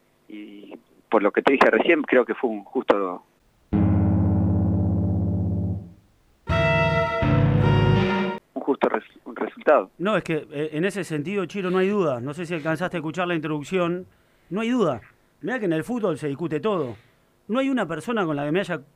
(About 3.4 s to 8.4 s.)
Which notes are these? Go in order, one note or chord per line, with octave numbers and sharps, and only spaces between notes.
F2 G#2
E2 A2 D3 A#4 E5
G#1 E2 A2 C#3 D4
F#3 A#4
G3 G#3